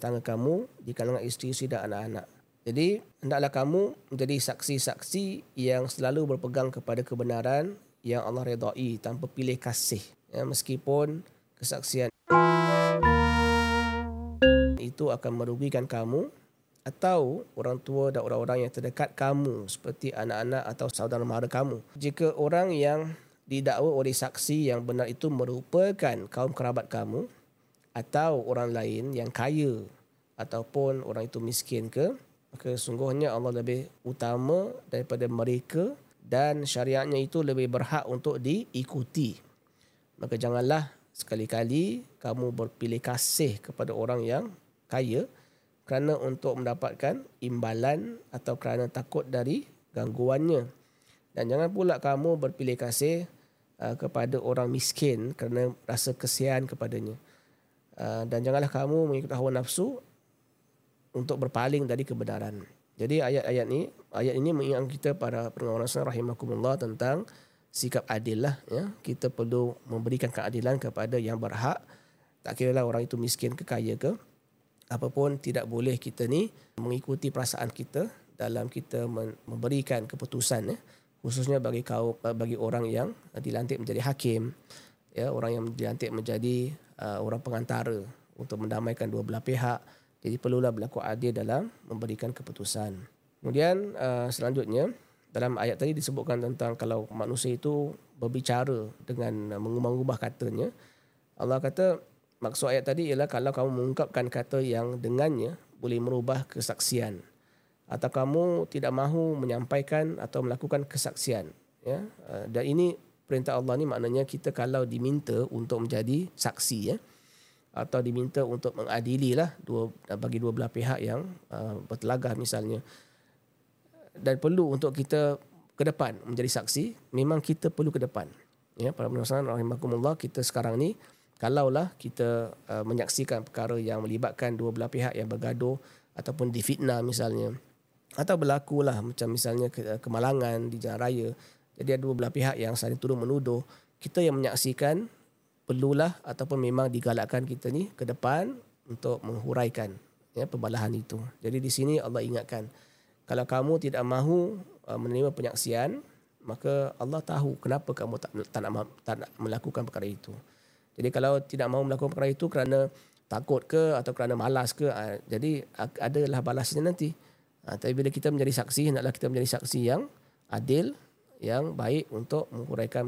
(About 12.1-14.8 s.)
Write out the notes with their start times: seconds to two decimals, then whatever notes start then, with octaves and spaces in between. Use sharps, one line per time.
12.30 E3 E4 F4 B4 G#5 C6 F6
12.67 D5
13.03 D#2 A#3 A#4 B5 A6
14.42 C#2 C4 C5 G#6 F7